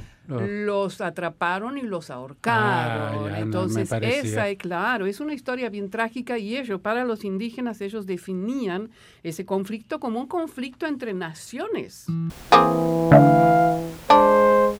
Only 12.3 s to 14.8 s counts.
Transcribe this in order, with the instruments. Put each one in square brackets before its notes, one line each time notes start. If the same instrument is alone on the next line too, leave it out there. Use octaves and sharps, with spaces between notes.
[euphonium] E3 [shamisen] A#3 C4 G#4
[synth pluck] D3 A3 [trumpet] F5
[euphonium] G#3 [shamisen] D4 [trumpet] C5